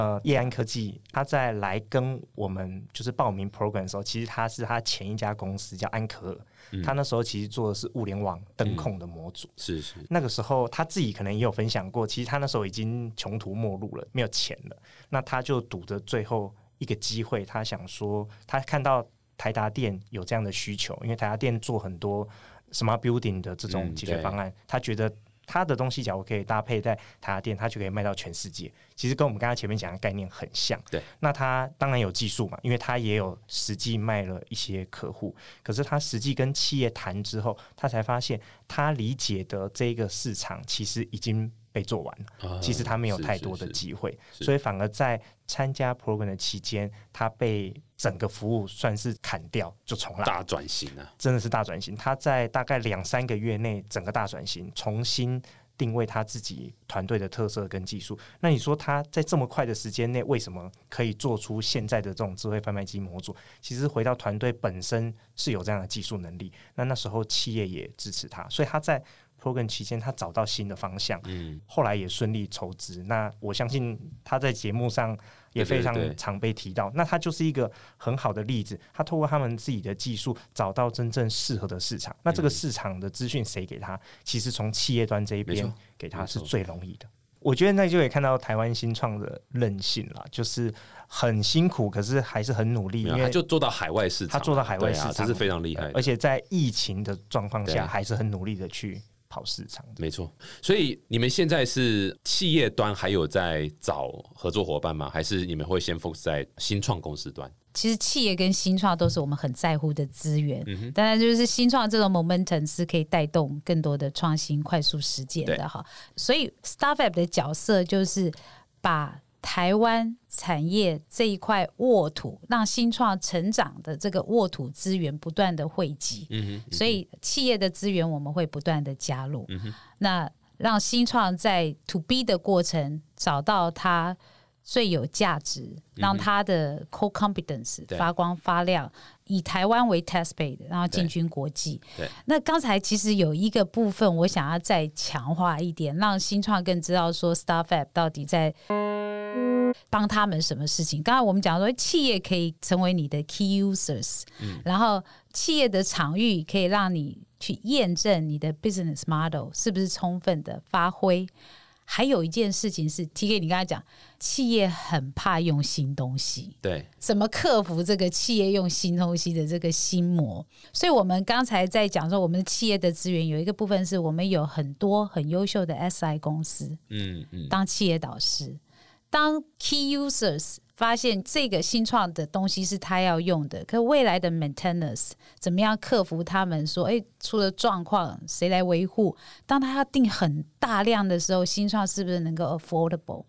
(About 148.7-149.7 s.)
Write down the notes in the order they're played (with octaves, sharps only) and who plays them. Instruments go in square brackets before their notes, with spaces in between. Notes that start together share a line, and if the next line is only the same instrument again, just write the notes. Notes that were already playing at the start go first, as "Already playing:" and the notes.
Already playing: [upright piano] G#3
[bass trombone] B3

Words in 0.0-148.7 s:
呃，叶安科技，他在来跟我们就是报名 program 的时候，其实他是他前一家公司叫安可尔，嗯他那时候其实做的是物联网灯控的模组。是是，那个时候他自己可能也有分享过，其实他那时候已经穷途末路了，没有钱了。那他就赌着最后一个机会，他想说，他看到台达电有这样的需求，因为台达电做很多 smart building 的这种嗯解决方案，他觉得。他的东西，假如可以搭配在台达电，他就可以卖到全世界。其实跟我们刚刚前面讲的概念很像。对，那他当然有技术嘛，因为他也有实际卖了一些客户。可是他实际跟企业谈之后，他才发现他理解的这个市场其实已经被做完了。啊其实他没有太多的是是机会，是所以反而在参加 program 的期间，他被整个服务算是砍掉，就重来，大转型啊，真的是大转型。他在大概两三个月内，整个大转型，重新定位他自己团队的特色跟技术。那你说他在这么快的时间内，为什么可以做出现在的这种智慧贩卖机模组？其实回到团队本身是有这样的技术能力，那那时候企业也支持他，所以他在 program 期间，他找到新的方向，嗯，后来也顺利筹资。那我相信他在节目上也非常常被提到。那他就是一个很好的例子，他透过他们自己的技术找到真正适合的市场。那这个市场的资讯谁给他？其实从企业端这一边给他是最容易的。我觉得那就可以看到台湾新创的韧性了，就是很辛苦，可是还是很努力，因为他就做到海外市场啊，他做到海外市场，是非常厉害的而。且在疫情的状况下，还是很努力的去跑市场。没错，所以你们现在是企业端还有在找合作伙伴吗？还是你们会先 focus 在新创公司端？其实企业跟新创都是我们很在乎的资源，当然就是新创这种 momentum 是可以带动更多的创新、快速实践的哈。所以 Startup 的角色就是 把台湾产业这一块沃土，让新创成长的这个沃土资源不断的汇集，嗯哼，所以企业的资源我们会不断的加入，那让新创在 to B 的过程找到它 最有价值，让他的 core competence 对发光发亮，以台湾为 test bed，然后进军国际对。那刚才其实有一个部分，我想要再强化一点，让新创更知道说 StarFab 到底在